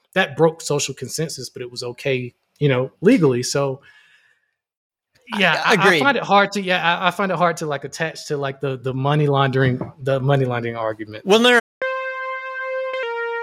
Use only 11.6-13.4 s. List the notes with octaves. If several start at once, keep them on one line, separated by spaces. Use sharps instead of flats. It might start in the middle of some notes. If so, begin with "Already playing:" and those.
C5
C5
A#4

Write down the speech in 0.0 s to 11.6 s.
that broke social consensus, but it was okay, you know, legally. So, yeah, I, I, find it hard to yeah, I, I, find it hard to like attach to like the the money laundering the money laundering argument. Well, no, no.